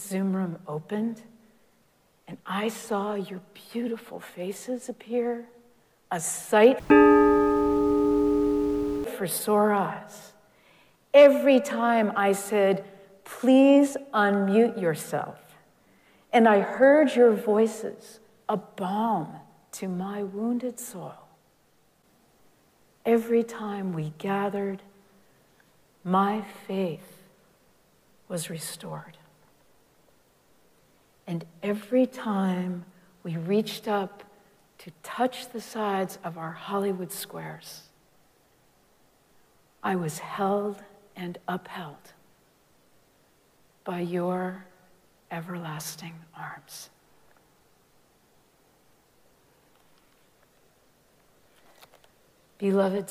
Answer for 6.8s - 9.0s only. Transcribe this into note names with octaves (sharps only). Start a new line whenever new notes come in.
D4 G#4